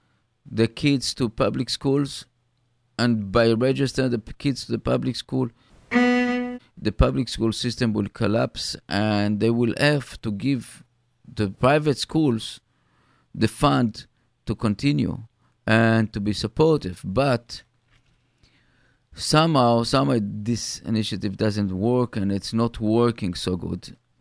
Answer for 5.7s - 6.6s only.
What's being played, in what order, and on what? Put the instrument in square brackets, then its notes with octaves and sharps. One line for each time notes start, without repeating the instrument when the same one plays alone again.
[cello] B3